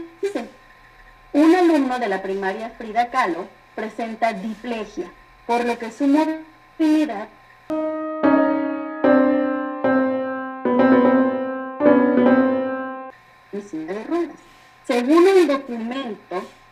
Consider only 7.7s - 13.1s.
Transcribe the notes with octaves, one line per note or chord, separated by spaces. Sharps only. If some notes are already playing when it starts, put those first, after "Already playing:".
Already playing: D#4
C#4 D#4
C4 D4
C4
B3
C4
B3
C4
D4
B3 C#4
B3
C4